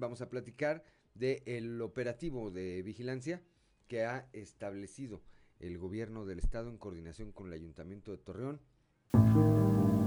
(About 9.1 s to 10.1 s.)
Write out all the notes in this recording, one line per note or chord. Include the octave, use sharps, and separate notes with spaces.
A1
D#3
G3
G2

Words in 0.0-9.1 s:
Vamos a platicar del operativo de vigilancia que ha establecido el gobierno del estado en coordinación con el ayuntamiento de Torreón